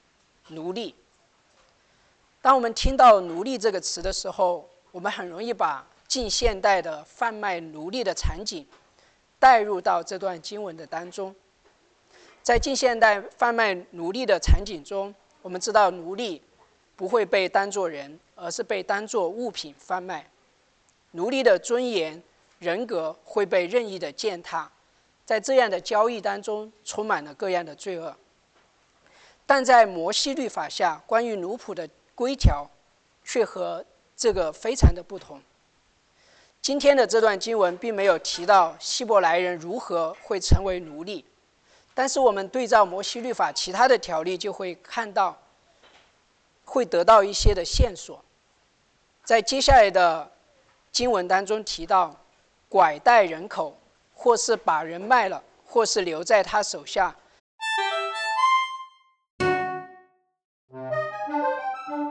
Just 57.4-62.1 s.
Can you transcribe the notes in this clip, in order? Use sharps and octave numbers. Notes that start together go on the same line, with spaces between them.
A5
G4
E5
A5
C6
F#4
C3
D#5
G#5
D4
C5
G5
E6
D4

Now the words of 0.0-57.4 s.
“奴隶”。当我们听到“奴隶”这个词的时候，我们很容易把近现代的贩卖奴隶的场景带入到这段经文的当中。在近现代贩卖奴隶的场景中，我们知道奴隶不会被当作人，而是被当作物品贩卖。奴隶的尊严、人格会被任意的践踏，在这样的交易当中，充满了各样的罪恶。但在摩西律法下，关于奴仆的规条却和这个非常的不同。今天的这段经文并没有提到希伯来人如何会成为奴隶，但是我们对照摩西律法其他的条例，就会看到，会得到一些的线索。在接下来的经文当中提到，拐带人口，或是把人卖了，或是留在他手下，